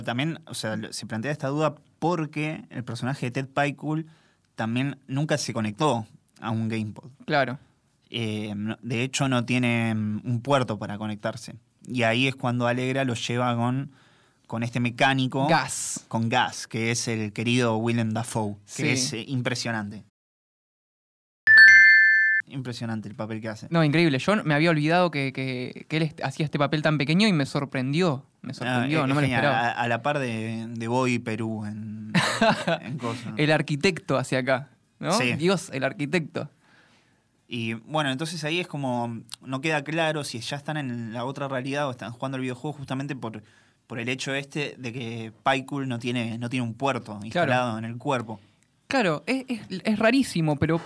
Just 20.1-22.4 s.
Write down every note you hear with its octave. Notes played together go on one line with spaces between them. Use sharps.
A6
G6
C7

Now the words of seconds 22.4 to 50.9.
Impresionante el papel que hace. No, increíble. Yo me había olvidado que, que- que él hacía este papel tan pequeño y me sorprendió. Me sorprendió, Ah, no es me lo genial, esperaba. A, a la par de, de Boy Perú en, en. El arquitecto hacia acá, ¿no? Sí. Dios, el arquitecto. Y bueno, entonces ahí es como, no queda claro si ya están en la otra realidad o están jugando el videojuego justamente por, por el hecho este de que Pycool no tiene, no tiene un puerto instalado en el cuerpo. Claro, es, es- es rarísimo, pero